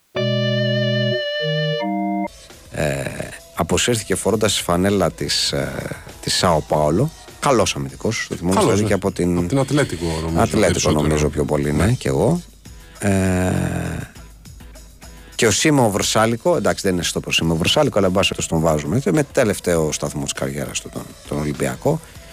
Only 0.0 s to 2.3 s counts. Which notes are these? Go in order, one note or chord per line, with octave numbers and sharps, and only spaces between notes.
B2 G#3 D5
D#3
G3 D#4 F5